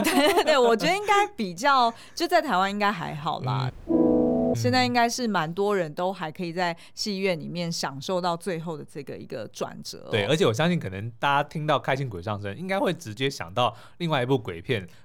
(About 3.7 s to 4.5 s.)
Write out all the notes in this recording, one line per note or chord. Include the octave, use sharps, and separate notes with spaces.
A2 E3 B3 D#4 E4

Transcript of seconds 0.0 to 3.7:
对对对，我觉得应该比较就在台湾应该还好啦。